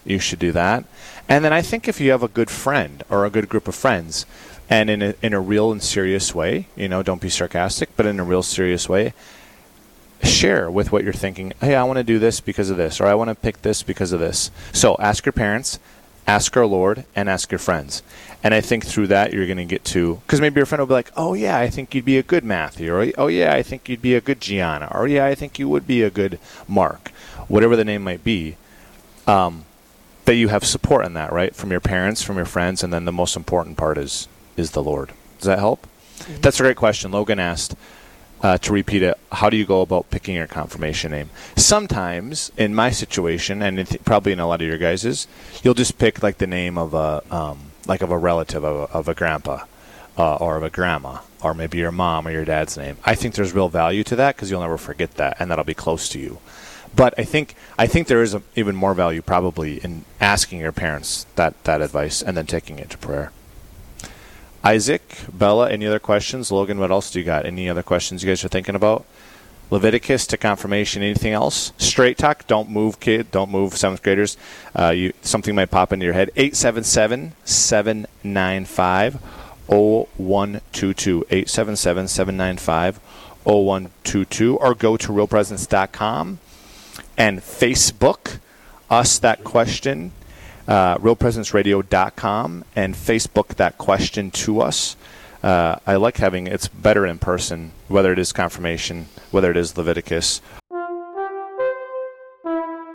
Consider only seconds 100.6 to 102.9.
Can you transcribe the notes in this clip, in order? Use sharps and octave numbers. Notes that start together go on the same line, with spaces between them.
F4
G4
C5
E4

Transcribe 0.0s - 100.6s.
You should do that. And then I think if you have a good friend or a good group of friends, and in a, in a real and serious way, you know, don't be sarcastic, but in a real serious way, share with what you're thinking. Hey, I want to do this because of this, or I want to pick this because of this. So ask your parents, ask our Lord, and ask your friends. And I think through that you're going to get to because maybe your friend will be like, "Oh yeah, I think you'd be a good Matthew," or "Oh yeah, I think you'd be a good Gianna," or "Yeah, I think you would be a good Mark," whatever the name might be. Um, that you have support in that, right, from your parents, from your friends, and then the most important part is is the Lord. Does that help? That's a great question. Logan asked uh, to repeat it. How do you go about picking your confirmation name? Sometimes, in my situation, and it, probably in a lot of your guys's, you'll just pick like the name of a um, like of a relative of a, of a grandpa uh, or of a grandma or maybe your mom or your dad's name. I think there's real value to that because you'll never forget that, and that'll be close to you. But I think I think there is a, even more value probably in asking your parents that that advice and then taking it to prayer. Isaac, Bella, any other questions? Logan, what else do you got? Any other questions you guys are thinking about? Leviticus to confirmation. Anything else? Straight talk. Don't move, kid. Don't move, seventh graders. Uh, you something might pop into your head. 877 795 0122. 877 795 0122. Or go to realpresence.com and Facebook us that question uh, realpresenceradio.com and Facebook that question to us. Uh, I like having it's better in person, whether it is confirmation, whether it is Leviticus